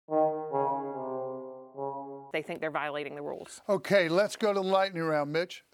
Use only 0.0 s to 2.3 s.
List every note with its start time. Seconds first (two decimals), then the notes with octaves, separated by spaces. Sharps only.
0.10 D#3
0.52 C#3
0.93 C3
1.76 C#3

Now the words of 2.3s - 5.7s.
they think they're violating the rules. Okay, let's go to the lightning round, Mitch.